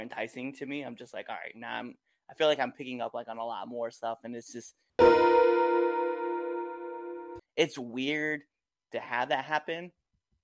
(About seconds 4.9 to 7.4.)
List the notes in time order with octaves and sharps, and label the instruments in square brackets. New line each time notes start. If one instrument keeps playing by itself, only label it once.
[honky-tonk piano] D#4 F4 A#4 B4